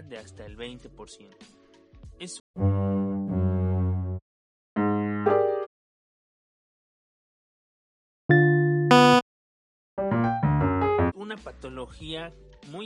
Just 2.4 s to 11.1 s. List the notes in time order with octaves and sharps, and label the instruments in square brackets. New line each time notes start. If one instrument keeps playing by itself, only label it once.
[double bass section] G2
F#2
[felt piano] G#2
G4 G#4 A#4 D5
[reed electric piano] D3 F4 A6
[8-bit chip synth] B3
[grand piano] G3
A#2
G5
D2
F#2
G#4
F2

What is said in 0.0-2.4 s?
de hasta el 20%. Es